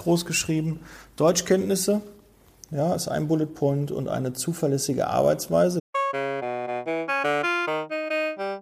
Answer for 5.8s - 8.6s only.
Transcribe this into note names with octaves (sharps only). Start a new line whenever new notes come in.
C#5
C#3
B2
B2
E3
C#4
D3
F4
D#3
D#4
D#4
G3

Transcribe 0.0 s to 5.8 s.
groß geschrieben. Deutschkenntnisse, ja, ist ein Bullet Point und eine zuverlässige Arbeitsweise,